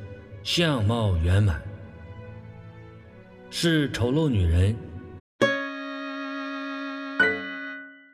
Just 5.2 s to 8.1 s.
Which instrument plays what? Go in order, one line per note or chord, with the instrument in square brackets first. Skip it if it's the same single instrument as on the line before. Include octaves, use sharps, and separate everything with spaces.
[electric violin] C#4 D#5 [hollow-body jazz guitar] C#5
[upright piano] F#6 B6